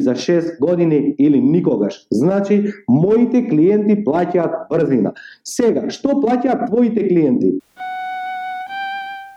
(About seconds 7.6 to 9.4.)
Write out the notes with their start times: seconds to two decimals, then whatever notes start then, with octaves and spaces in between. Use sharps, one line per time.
7.78 F#5
8.69 G5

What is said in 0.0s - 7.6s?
за 6 години или никогаш? Значи, моите клиенти плаќаат брзина. Сега, што плаќаат твоите клиенти?